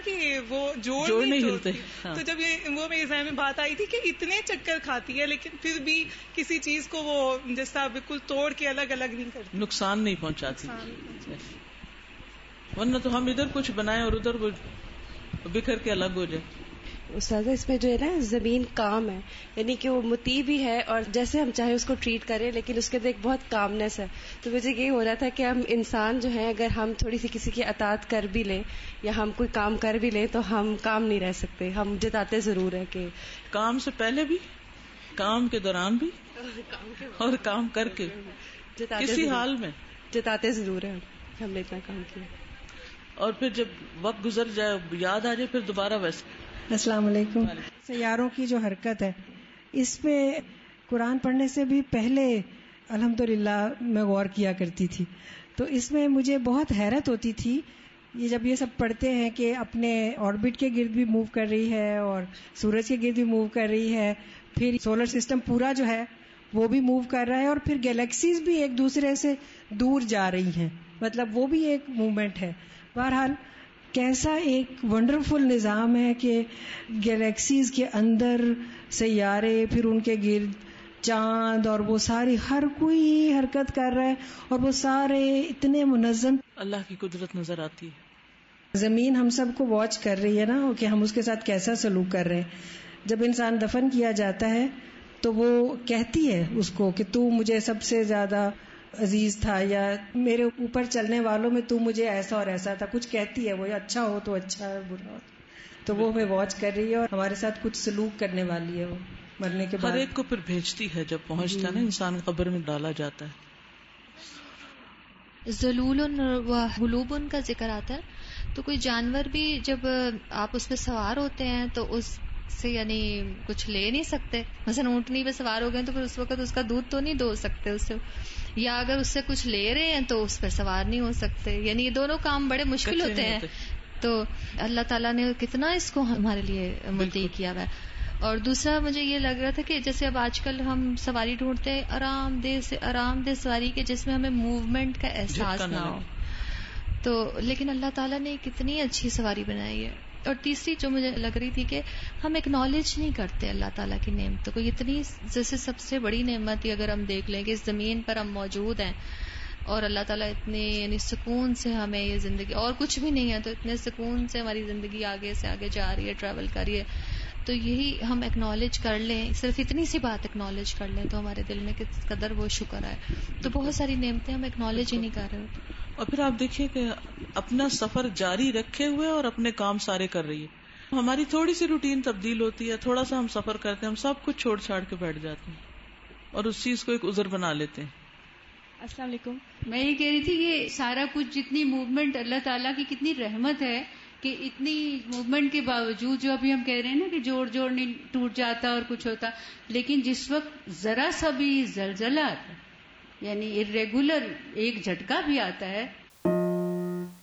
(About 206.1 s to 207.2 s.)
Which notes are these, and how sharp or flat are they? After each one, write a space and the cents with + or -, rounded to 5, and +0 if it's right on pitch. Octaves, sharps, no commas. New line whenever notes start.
F3 +30 D#5 +0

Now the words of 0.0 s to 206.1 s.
کہ وہ جوڑ نہیں ہلتے۔ ہاں۔ تو جب یہ وہ میرے ذہن میں بات آئی تھی کہ اتنے چکر کھاتی ہے لیکن پھر بھی کسی چیز کو وہ جیسا بالکل توڑ کے الگ الگ نہیں کرتی۔ نقصان نہیں پہنچاتی۔ ورنہ تو ہم ادھر کچھ بنائیں اور ادھر بکھر کے الگ ہو جائے۔ استاذہ اس میں جو ہے نا زمین کام ہے۔ یعنی کہ وہ متی بھی ہے اور جیسے ہم چاہے اس کو ٹریٹ کریں لیکن اس کے اندر ایک بہت کامنیس ہے۔ تو مجھے یہ ہو رہا تھا کہ ہم انسان جو ہے اگر ہم تھوڑی سی کسی کی اطاعت کر بھی لیں یا ہم کوئی کام کر بھی لیں تو ہم کام نہیں رہ سکتے۔ ہم جتاتے ضرور ہے کہ کام سے پہلے بھی کام کے دوران بھی اور کام کر کے۔ کسی حال میں۔ جتاتے ضرور ہے ہم نے اتنا کام کیا۔ اور پھر جب وقت گزر جائے، یاد آ جائے، پھر دوبارہ ویسے۔ السلام علیکم۔ سیاروں کی جو حرکت ہے، اس پہ قرآن پڑھنے سے بھی پہلے الحمد للہ میں غور کیا کرتی تھی۔ تو اس میں مجھے بہت حیرت ہوتی تھی، یہ جب یہ سب پڑھتے ہیں کہ اپنے آربٹ کے گرد بھی موو کر رہی ہے اور سورج کے گرد بھی موو کر رہی ہے، پھر سولر سسٹم پورا جو ہے، وہ بھی موو کر رہا ہے اور پھر گیلیکسیز بھی ایک دوسرے سے دور جا رہی ہیں۔ مطلب وہ بھی ایک موومنٹ ہے۔ بہرحال کیسا ایک ونڈرفل نظام ہے کہ گلیکسیز کے اندر سیارے پھر ان کے گرد چاند اور وہ ساری ہر کوئی حرکت کر رہا ہے اور وہ سارے اتنے منظم۔ اللہ کی قدرت نظر آتی ہے۔ زمین ہم سب کو واچ کر رہی ہے نا کہ ہم اس کے ساتھ کیسا سلوک کر رہے ہیں۔ جب انسان دفن کیا جاتا ہے تو وہ کہتی ہے اس کو کہ تو مجھے سب سے زیادہ عزیز تھا یا میرے اوپر چلنے والوں میں تو مجھے ایسا اور ایسا تھا کچھ کہتی ہے وہ اچھا ہو تو اچھا ہے برا ہو۔ تو وہ ہمیں واچ کر رہی ہے اور ہمارے ساتھ کچھ سلوک کرنے والی ہے وہ مرنے کے بعد۔ ہر ایک کو پھر بھیجتی ہے جب پہنچتا نا انسان قبر میں ڈالا جاتا ہے۔ ضلول و حلوب ان کا ذکر آتا ہے۔ تو کوئی جانور بھی جب آپ اس پہ سوار ہوتے ہیں تو اس سے یعنی کچھ لے نہیں سکتے۔ مثلا اونٹنی پہ سوار ہو گئے تو پھر اس وقت اس کا دودھ تو نہیں دو سکتے اس سے۔ یا اگر اس سے کچھ لے رہے ہیں تو اس پہ سوار نہیں ہو سکتے۔ یعنی یہ دونوں کام بڑے مشکل ہوتے ہیں۔ تو اللہ تعالیٰ نے کتنا اس کو ہمارے لیے مدعی کیا ہوا ہے۔ اور دوسرا مجھے یہ لگ رہا تھا کہ جیسے اب آج کل ہم سواری ڈھونڈتے ہیں آرام دہ سے آرام دہ سواری کے جس میں ہمیں موومنٹ کا احساس نہ ہو۔ تو لیکن اللہ تعالیٰ نے کتنی اچھی سواری بنائی ہے۔ اور تیسری جو مجھے لگ رہی تھی کہ ہم اکنالج نہیں کرتے اللہ تعالیٰ کی نعمتوں کو۔ اتنی جیسے سب سے بڑی نعمت ہی اگر ہم دیکھ لیں کہ اس زمین پر ہم موجود ہیں اور اللہ تعالیٰ اتنے یعنی سکون سے ہمیں یہ زندگی اور کچھ بھی نہیں ہے تو اتنے سکون سے ہماری زندگی آگے سے آگے جا رہی ہے ٹریول کر رہی ہے۔ تو یہی ہم اکنالج کر لیں صرف اتنی سی بات اکنالج کر لیں تو ہمارے دل میں کس قدر وہ شکر ہے تو بہت ساری نعمتیں ہم اکنالج ہی نہیں کر رہے۔ ہوتے اور پھر آپ دیکھیے کہ اپنا سفر جاری رکھے ہوئے اور اپنے کام سارے کر رہی ہے۔ ہماری تھوڑی سی روٹین تبدیل ہوتی ہے تھوڑا سا ہم سفر کرتے ہیں ہم سب کچھ چھوڑ چھاڑ کے بیٹھ جاتے ہیں اور اس چیز کو ایک ازر بنا لیتے ہیں۔ السلام علیکم۔ میں یہ کہہ رہی تھی کہ سارا کچھ جتنی موومنٹ اللہ تعالیٰ کی کتنی رحمت ہے کہ اتنی موومنٹ کے باوجود جو ابھی ہم کہہ رہے ہیں نا کہ جوڑ جوڑ نہیں ٹوٹ جاتا اور کچھ ہوتا، لیکن جس وقت ذرا سا بھی زلزلہ آتا یعنی ریگولر ایک جھٹکا بھی آتا ہے،